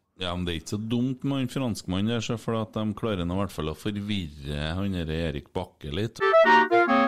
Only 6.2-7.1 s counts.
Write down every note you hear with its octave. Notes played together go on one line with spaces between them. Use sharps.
G4 A4
E5
A#3 D#4 F#4 G4 F#5 A#5
F4 A#4 F5
A#3 C4 G#4 C#5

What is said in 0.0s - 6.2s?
Ja, men det er ikke så dumt med han franskmannen der, så for at de klarer nå i hvert fall å forvirre han Erik Bakke litt.